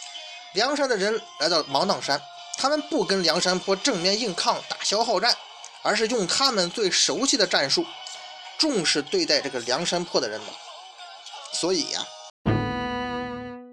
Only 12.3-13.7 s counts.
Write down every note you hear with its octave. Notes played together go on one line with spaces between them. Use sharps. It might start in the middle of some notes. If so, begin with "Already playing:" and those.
G#1 D2 A2 B3